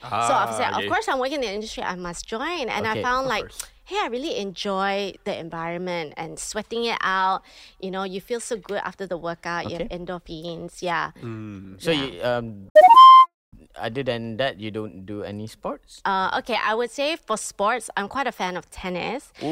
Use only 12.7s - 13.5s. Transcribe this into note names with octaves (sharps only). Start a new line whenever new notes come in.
D#5
F#5
A#5
C6